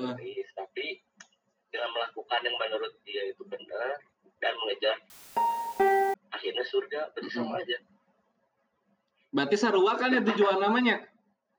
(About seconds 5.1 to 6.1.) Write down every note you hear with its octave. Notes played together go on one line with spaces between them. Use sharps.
A#5
G4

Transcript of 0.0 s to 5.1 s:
teroris tapi dengan melakukan yang menurut dia itu benar dan mengejar